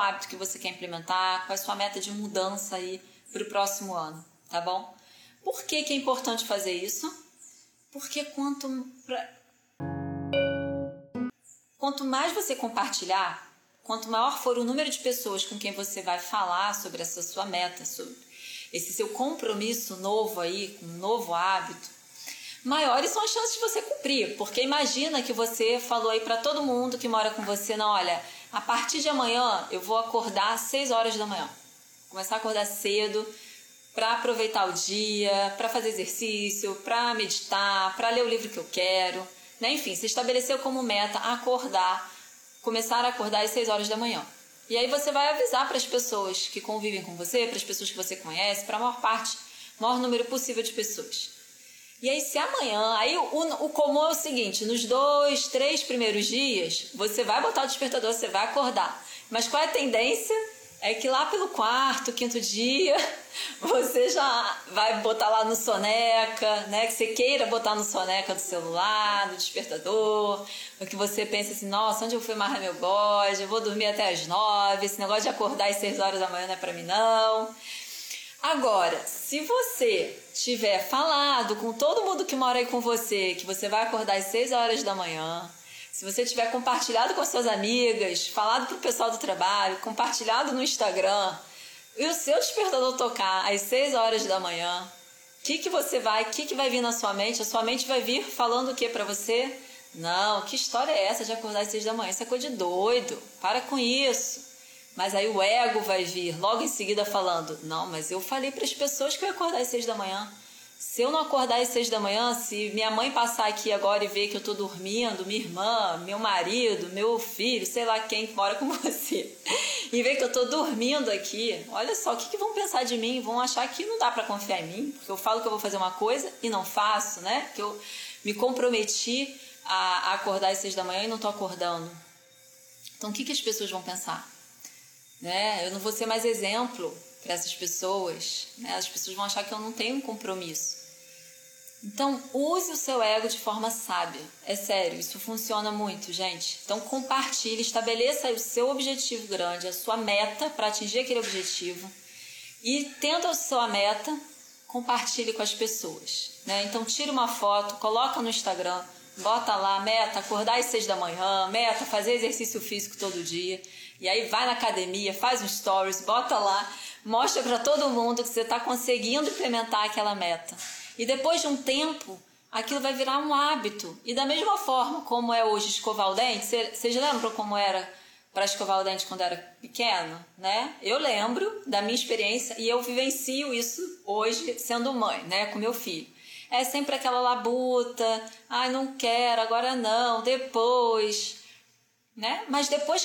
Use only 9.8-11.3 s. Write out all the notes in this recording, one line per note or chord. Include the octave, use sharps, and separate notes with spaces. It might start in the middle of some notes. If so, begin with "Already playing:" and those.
Already playing: F#2 C#3 E3
C#5
B3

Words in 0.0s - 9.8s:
hábito que você quer implementar, qual é a sua meta de mudança aí para o próximo ano, tá bom? Por que, que é importante fazer isso? Porque quanto, pra,